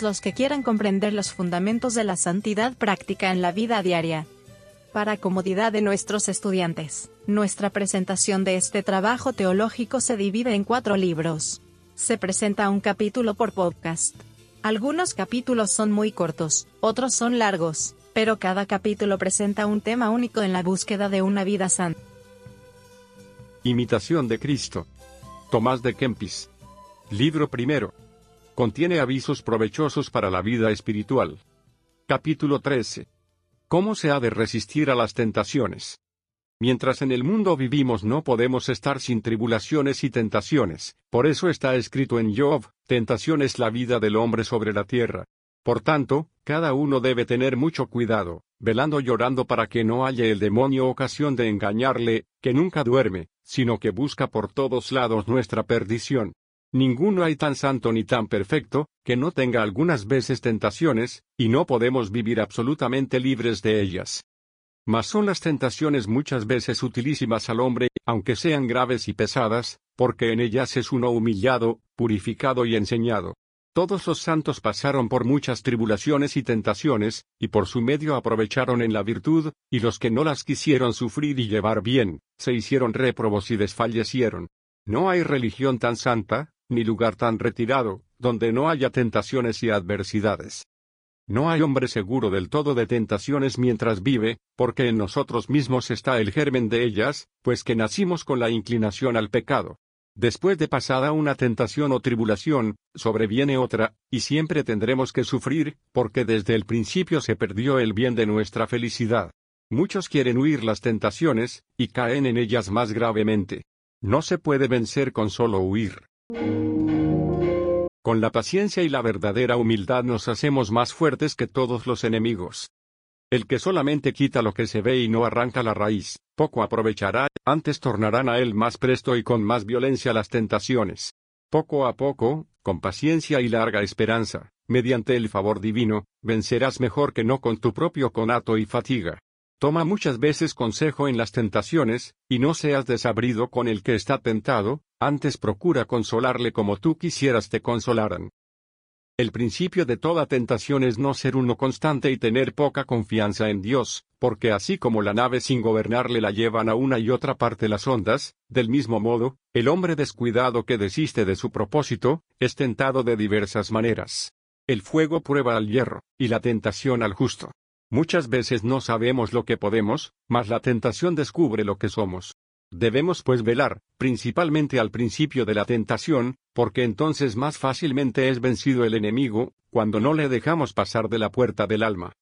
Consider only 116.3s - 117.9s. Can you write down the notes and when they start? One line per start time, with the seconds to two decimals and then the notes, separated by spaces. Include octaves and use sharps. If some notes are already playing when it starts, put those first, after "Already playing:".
Already playing: A#3
116.41 G#2
116.58 G#2
116.75 D#3
116.94 D#2
117.11 F#3
117.29 F4
117.47 C5
117.64 C5